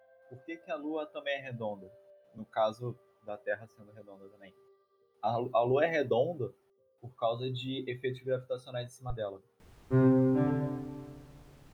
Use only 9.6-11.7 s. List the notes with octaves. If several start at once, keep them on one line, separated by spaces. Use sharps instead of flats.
C3
D3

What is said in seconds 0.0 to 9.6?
por que, que a Lua também é redonda? No caso da Terra sendo redonda também. A, a Lua é redonda por causa de efeitos gravitacionais em cima dela.